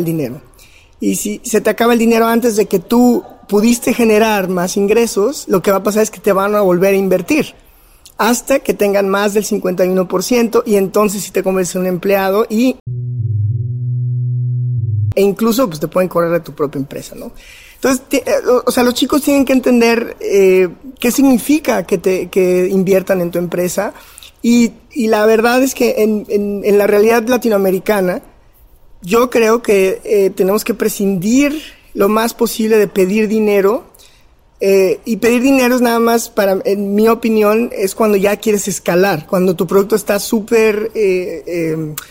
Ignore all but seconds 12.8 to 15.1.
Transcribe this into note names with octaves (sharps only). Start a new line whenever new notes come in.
B2
G#2
B2
G#2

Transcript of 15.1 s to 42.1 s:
e incluso pues te pueden correr de tu propia empresa, ¿no? Entonces, o sea, los chicos tienen que entender eh, qué significa que te que inviertan en tu empresa y, y la verdad es que en, en, en, la realidad latinoamericana yo creo que eh, tenemos que prescindir lo más posible de pedir dinero eh, y pedir dinero es nada más, para, en mi opinión, es cuando ya quieres escalar, cuando tu producto está súper eh, eh,